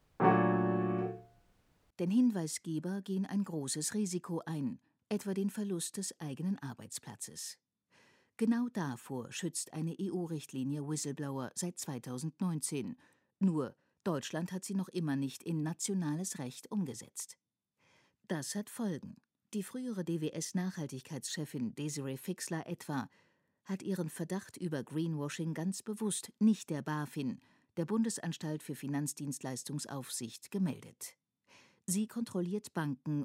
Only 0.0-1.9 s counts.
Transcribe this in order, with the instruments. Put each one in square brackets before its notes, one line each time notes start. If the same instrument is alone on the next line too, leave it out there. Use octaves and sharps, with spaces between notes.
[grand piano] A#2 F#3 A3 D4 F#4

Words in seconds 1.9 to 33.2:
denn Hinweisgeber gehen ein großes Risiko ein, etwa den Verlust des eigenen Arbeitsplatzes. Genau davor schützt eine EU-Richtlinie Whistleblower seit 2019. Nur Deutschland hat sie noch immer nicht in nationales Recht umgesetzt. Das hat Folgen. Die frühere DWS-Nachhaltigkeitschefin Desiree Fixler etwa hat ihren Verdacht über Greenwashing ganz bewusst nicht der BaFin, der Bundesanstalt für Finanzdienstleistungsaufsicht, gemeldet. Sie kontrolliert Banken